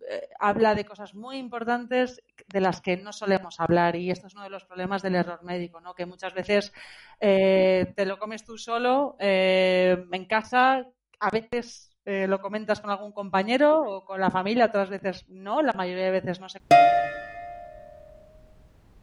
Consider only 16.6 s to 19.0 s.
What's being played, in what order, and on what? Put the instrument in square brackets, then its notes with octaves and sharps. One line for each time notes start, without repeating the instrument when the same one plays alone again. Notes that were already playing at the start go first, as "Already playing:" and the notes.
[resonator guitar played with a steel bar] D5 D#5 F5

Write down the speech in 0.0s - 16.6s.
habla de cosas muy importantes de las que no solemos hablar y esto es uno de los problemas del error médico, ¿no? Que muchas veces eh, te lo comes tú solo eh, en casa, a veces eh, lo comentas con algún compañero o con la familia, otras veces no, la mayoría de veces no se